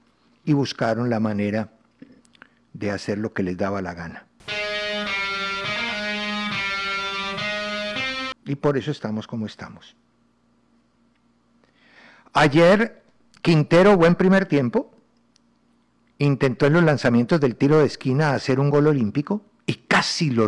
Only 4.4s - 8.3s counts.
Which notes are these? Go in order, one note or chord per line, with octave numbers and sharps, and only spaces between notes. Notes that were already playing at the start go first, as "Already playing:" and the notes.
G#3
G3
G#3
A#3
G#3
G3
G#3
C4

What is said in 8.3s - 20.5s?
Y por eso estamos como estamos. Ayer, Quintero, buen primer tiempo, intentó en los lanzamientos del tiro de esquina hacer un gol olímpico y casi lo